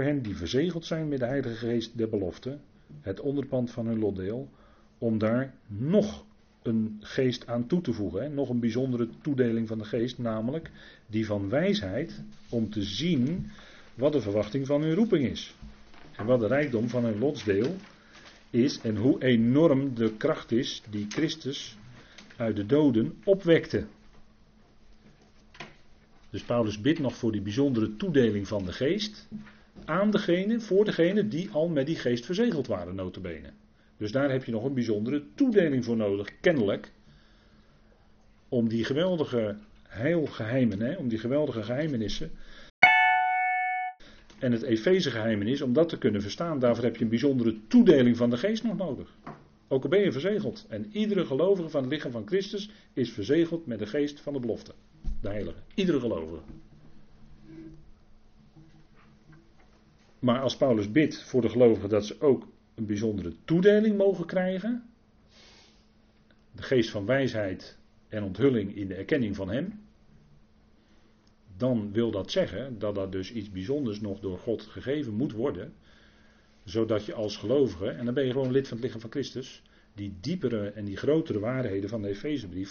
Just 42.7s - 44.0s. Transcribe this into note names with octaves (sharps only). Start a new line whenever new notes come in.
F#5 A5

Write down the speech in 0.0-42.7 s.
hen die verzegeld zijn met de Heilige Geest der belofte, het onderpand van hun lotdeel, om daar nog een geest aan toe te voegen. Hè? Nog een bijzondere toedeling van de geest, namelijk die van wijsheid om te zien wat de verwachting van hun roeping is. En wat de rijkdom van hun lotsdeel is en hoe enorm de kracht is die Christus uit de doden opwekte. Dus Paulus bidt nog voor die bijzondere toedeling van de geest aan degene, voor degene die al met die geest verzegeld waren, notabene. Dus daar heb je nog een bijzondere toedeling voor nodig, kennelijk. Om die geweldige heilgeheimen, hè, om die geweldige geheimenissen